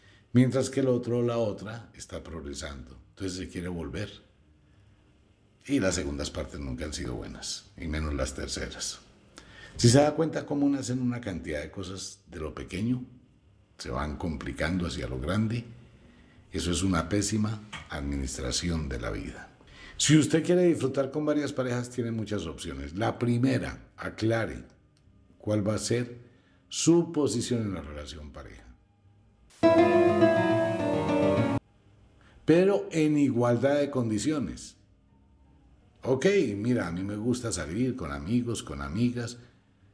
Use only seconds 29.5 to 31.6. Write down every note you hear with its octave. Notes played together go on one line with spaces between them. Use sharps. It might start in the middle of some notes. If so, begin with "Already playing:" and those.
G2 E4
E3 G#3 F4
G2
E3 G#3
A#2 E4
F#3
A#2
F#3
F#2 D4
D#3 G3
F#2 D4
D#3 G3
A#2 C#4